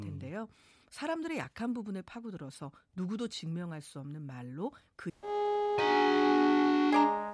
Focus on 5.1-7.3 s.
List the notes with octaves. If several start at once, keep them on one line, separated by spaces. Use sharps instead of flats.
G#4
D4 D#4 F#4 G#5
G#3 G#4 D5 A#5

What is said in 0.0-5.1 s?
음. 텐데요. 사람들의 약한 부분을 파고들어서 누구도 증명할 수 없는 말로 그